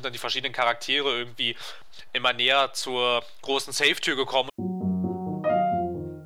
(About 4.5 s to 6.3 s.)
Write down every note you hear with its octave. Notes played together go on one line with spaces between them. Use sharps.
F#3
F#2
F#3
D#3
D#5
F#3 F5
F2
D#3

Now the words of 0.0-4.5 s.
dann die verschiedenen Charaktere irgendwie immer näher zur großen Safe-Tür gekommen.